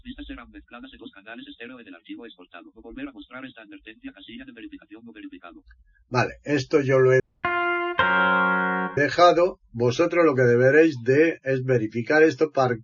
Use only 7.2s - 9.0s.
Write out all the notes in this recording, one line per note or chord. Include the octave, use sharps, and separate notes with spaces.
F4
F#3 C#4 A#4 C5